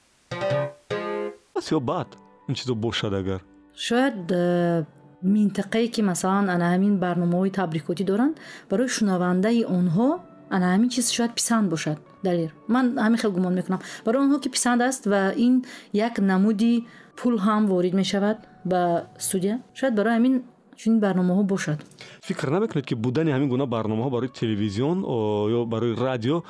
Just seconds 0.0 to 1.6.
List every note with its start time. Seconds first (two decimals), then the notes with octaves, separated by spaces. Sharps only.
0.31 F3
0.41 G3
0.50 C#3 F3
0.90 F3 G#3